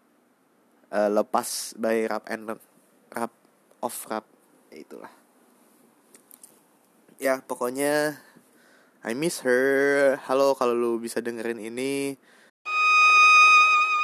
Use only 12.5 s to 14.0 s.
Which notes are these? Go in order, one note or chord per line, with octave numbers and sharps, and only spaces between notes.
D#6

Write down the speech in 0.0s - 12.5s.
uh, lepas by rap and rap off rap ya itulah. Ya pokoknya I miss her. Halo kalau lu bisa dengerin ini